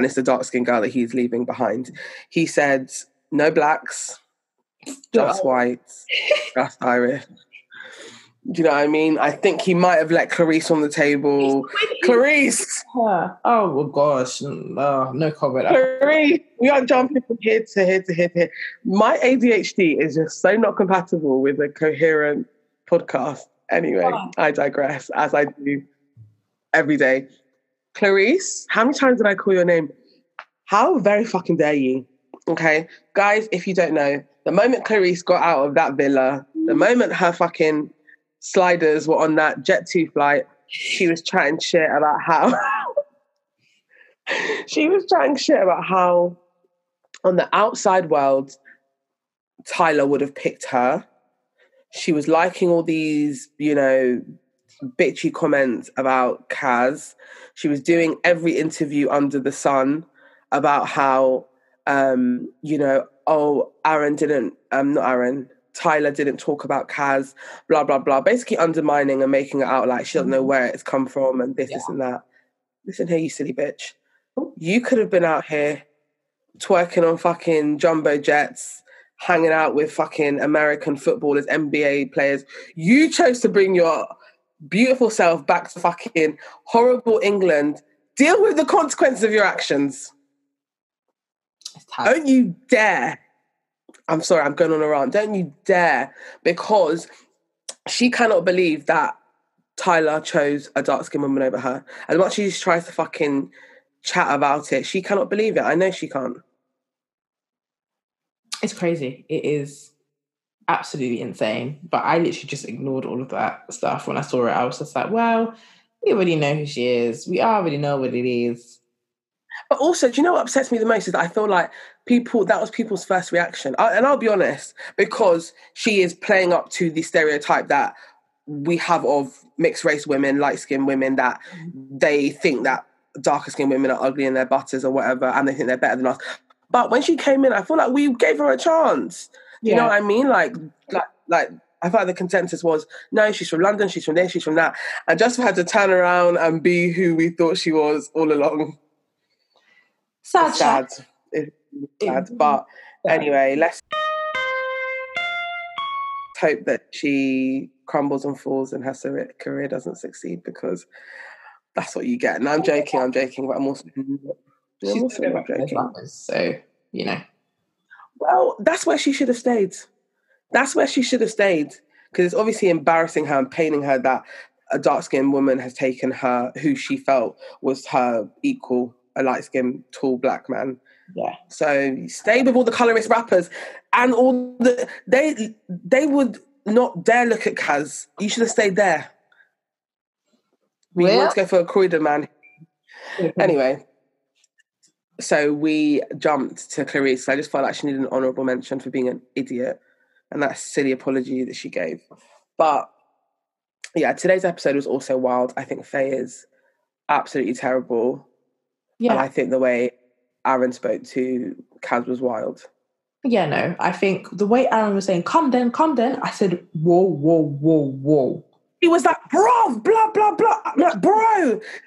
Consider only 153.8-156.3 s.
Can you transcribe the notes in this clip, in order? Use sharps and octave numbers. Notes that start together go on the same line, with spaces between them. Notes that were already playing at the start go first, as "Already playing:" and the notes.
D#5
C5
F5
C#6